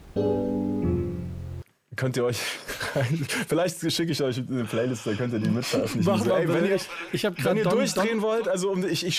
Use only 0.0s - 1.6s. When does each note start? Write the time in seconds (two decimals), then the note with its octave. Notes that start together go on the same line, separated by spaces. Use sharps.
0.16 G#2 G3 B3 D4 G#4
0.82 F2 C3 F3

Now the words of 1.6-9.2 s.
könnt ihr euch vielleicht schicke ich euch eine Playlist, dann könnt ihr die mitveröffentlichen. Mach mal, wenn ihr, ich, ich wenn ihr Don, durchdrehen Don, wollt, also ich, ich